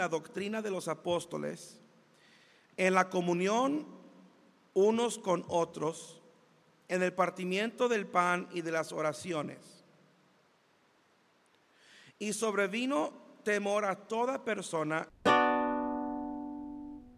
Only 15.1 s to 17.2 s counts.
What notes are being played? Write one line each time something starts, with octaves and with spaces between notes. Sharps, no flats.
B3 D4 F#4 D5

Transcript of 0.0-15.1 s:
la doctrina de los apóstoles, en la comunión unos con otros, en el partimiento del pan y de las oraciones. Y sobrevino temor a toda persona